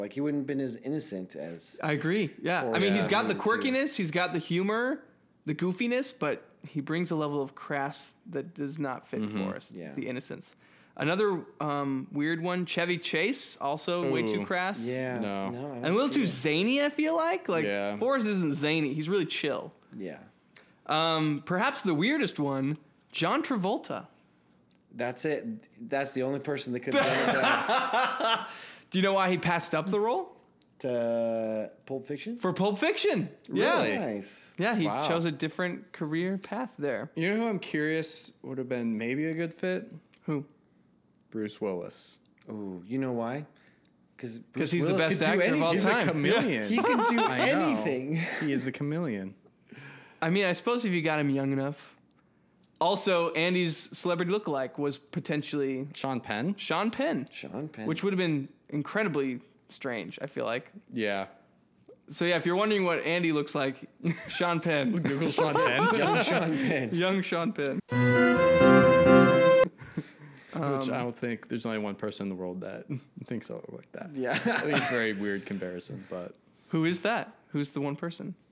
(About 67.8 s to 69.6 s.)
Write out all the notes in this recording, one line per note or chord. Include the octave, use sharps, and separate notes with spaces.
B2 B4
B3 F4
E2 C5
C3 G3 C4 F4
E2 C5
C3 G3 C4 F4
E3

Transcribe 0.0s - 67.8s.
Like he wouldn't have been as innocent as. I agree. Yeah, I mean he's got the movie, too. quirkiness, he's got the humor, the goofiness, but he brings a level of crass that does not fit Forrest. Yeah. The innocence. Another um, weird one, Chevy Chase, also way too crass. Yeah, No. I don't And a little too it. zany, I feel like. Like Yeah. Forrest isn't zany. He's really chill. Yeah, Um, perhaps the weirdest one, John Travolta. That's it. That's the only person that could have done it. Do you know why he passed up the role? To Pulp Fiction. for Pulp Fiction. Really? Yeah, Nice. yeah. He Wow. chose a different career path there. You know who I'm curious would have been maybe a good fit? Who? Bruce Willis. Oh, you know why? Because Because he's the best actor of all He's time. a chameleon. He can do anything. He is a chameleon. I mean, I suppose if you got him young enough. Also, Andy's celebrity lookalike was potentially Sean Penn? Sean Penn, Sean Penn. which would have been incredibly strange. I feel like. Yeah. So yeah, if you're wondering what Andy looks like, Sean Penn, Google Sean Penn. young Sean Penn. young Sean Penn.